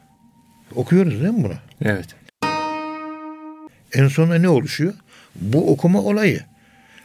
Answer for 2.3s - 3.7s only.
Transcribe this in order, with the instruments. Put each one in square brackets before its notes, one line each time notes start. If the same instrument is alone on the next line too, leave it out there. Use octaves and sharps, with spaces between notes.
[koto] D#4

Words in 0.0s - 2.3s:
Okuyoruz değil mi bunu? Evet.